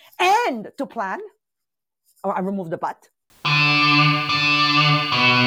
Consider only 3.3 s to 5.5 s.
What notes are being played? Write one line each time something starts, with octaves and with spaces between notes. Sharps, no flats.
D3
D3
B2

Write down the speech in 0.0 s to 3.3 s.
And to plan, oh, I remove the but.